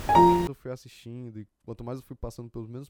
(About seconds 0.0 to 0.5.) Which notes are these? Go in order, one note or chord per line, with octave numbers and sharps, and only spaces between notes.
G#5
F3 A#5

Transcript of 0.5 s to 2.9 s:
eu fui assistindo e quanto mais eu fui passando pelos mesmos